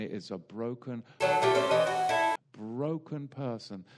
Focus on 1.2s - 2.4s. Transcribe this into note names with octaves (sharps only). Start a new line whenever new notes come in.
D#3 F#3 A4
A3 F4 G4 G5
C#4 A4 C5
E3 D#5 G5
F#4
E4 A4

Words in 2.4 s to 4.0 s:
broken person